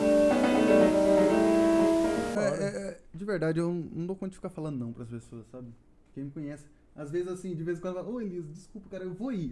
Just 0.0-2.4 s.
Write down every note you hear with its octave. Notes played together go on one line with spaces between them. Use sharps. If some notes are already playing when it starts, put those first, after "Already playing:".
Already playing: G3 A3 D4
B3 C#4 D#4
B3 C#4
A3 B3
G3 A3
F#3
G3
G3
F#3 G#3
G3 A3 E4
F#3 G#3
G#3 A#3
G#3 A#3